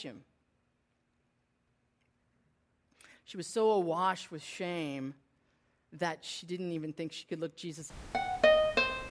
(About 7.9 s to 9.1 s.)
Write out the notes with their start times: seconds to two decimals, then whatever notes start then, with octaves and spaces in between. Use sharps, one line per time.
8.15 F#5
8.43 D#5
8.77 C5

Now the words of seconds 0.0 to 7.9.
him. She was so awash with shame that she didn't even think she could look Jesus